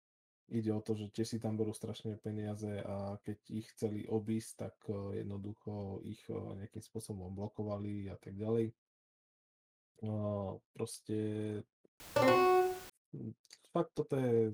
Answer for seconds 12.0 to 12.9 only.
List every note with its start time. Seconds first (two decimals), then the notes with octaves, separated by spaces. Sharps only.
12.16 D4
12.22 C4
12.28 F#4